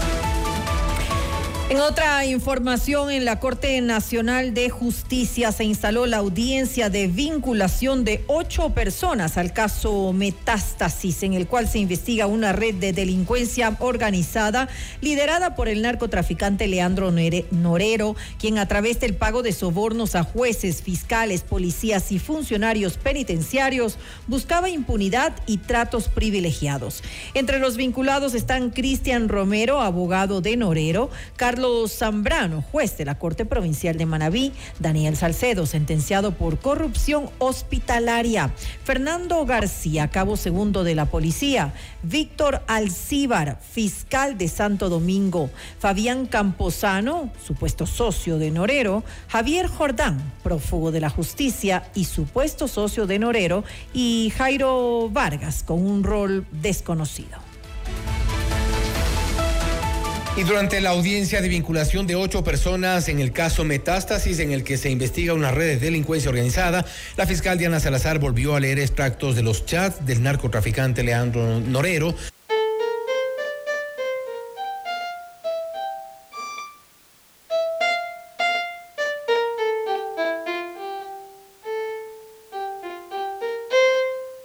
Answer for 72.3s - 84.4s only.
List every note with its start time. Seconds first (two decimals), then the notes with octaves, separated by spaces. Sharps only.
72.49 A4
72.80 A#4
73.08 C5
73.38 D5
73.67 D5
73.98 C5
74.27 A#4
74.57 G5
74.86 F5
75.44 E5
75.74 G5
76.33 D6
77.51 E5
77.81 F5
78.39 F5
78.98 D5
79.28 A#4
79.58 A4
79.87 G4
80.17 E4
80.46 F4
80.76 G4
81.64 A4
82.53 G4
82.83 F4
83.11 G4
83.41 A#4
83.70 C5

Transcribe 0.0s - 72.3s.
En otra información, en la Corte Nacional de Justicia se instaló la audiencia de vinculación de ocho personas al caso Metástasis, en el cual se investiga una red de delincuencia organizada liderada por el narcotraficante Leandro Norero, quien a través del pago de sobornos a jueces, fiscales, policías y funcionarios penitenciarios buscaba impunidad y tratos privilegiados. Entre los vinculados están Cristian Romero, abogado de Norero, Carlos Carlos Zambrano, juez de la Corte Provincial de Manabí, Daniel Salcedo, sentenciado por corrupción hospitalaria, Fernando García, cabo segundo de la policía, Víctor Alcíbar, fiscal de Santo Domingo, Fabián Camposano, supuesto socio de Norero, Javier Jordán, prófugo de la justicia y supuesto socio de Norero, y Jairo Vargas, con un rol desconocido. Y durante la audiencia de vinculación de ocho personas en el caso Metástasis, en el que se investiga una red de delincuencia organizada, la fiscal Diana Salazar volvió a leer extractos de los chats del narcotraficante Leandro Norero